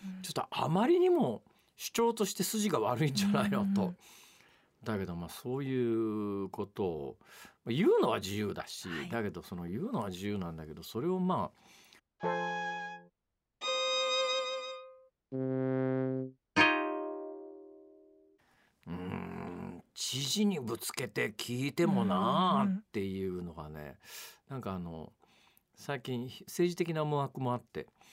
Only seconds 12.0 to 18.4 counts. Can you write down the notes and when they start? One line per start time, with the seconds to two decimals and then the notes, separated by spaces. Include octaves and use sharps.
12.23 F3 A4 C5 G#5
13.62 C5 D#6
15.33 C3
16.56 D#4 F4 G4 C#5 D#5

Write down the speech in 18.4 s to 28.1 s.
あうん知事にぶつけて聞いてもなあっていうのがねなんかあの最近政治的な思惑もあって